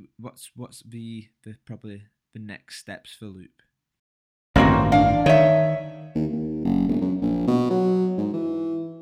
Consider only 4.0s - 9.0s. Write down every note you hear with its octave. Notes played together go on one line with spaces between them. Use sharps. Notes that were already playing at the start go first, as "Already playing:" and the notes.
A1 G2 D#3 A#3 C4 F#4
D4 F5
D#3 C#5 E5
D#2
D#2
F#1
E1
F#2
A#1
B2
F#3
G#2
E3